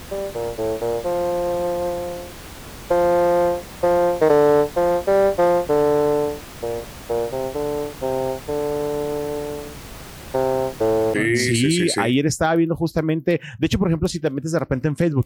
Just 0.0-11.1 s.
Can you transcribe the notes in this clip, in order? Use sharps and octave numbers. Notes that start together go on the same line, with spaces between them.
G3
A#2
A2
A#2
F3
F3
F3
D#3
D3
F3
G3
F3
D3
A#2
A#2
C3
D3
C3
D3
C3
A2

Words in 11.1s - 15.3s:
man. Sí, sí, sí, sí. ayer estaba viendo justamente, de hecho, por ejemplo, si te metes de repente en Facebook